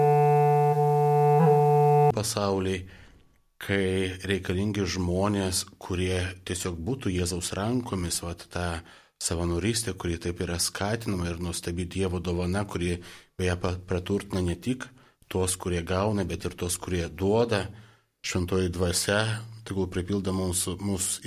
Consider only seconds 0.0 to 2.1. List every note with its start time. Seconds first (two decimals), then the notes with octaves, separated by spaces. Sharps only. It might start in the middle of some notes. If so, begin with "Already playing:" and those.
Already playing: D3
0.74 D3
1.40 E3
1.46 D3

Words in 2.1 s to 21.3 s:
pasaulį, kai reikalingi žmonės, kurie tiesiog būtų Jėzaus rankomis, va, tą savanorystė, kuri taip yra skatinama ir nuostabi Dievo dovana, kuri beje praturtina ne tik tuos, kurie gauna, bet ir tuos, kurie duoda. Šventoji dvasia, tegul pripilda mūsų, mūsų